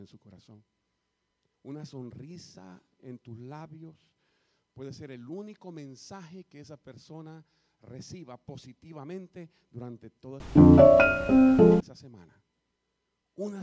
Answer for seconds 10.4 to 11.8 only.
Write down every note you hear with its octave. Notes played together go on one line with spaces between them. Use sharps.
F2 D3
C#5 D5 E5
F6 D#7
C4
F3 G#3 A4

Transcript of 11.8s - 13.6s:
esa semana. Una